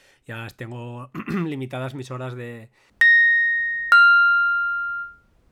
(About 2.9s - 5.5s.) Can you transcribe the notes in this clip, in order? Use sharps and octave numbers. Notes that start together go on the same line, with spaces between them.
A#6
F6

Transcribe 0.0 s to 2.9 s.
ya tengo limitadas mis horas de,